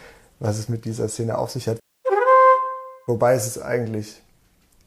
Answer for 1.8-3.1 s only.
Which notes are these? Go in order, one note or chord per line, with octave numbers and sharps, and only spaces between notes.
C5
G4
G#4
B4
C5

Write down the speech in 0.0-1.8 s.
was es mit dieser Szene auf sich hat.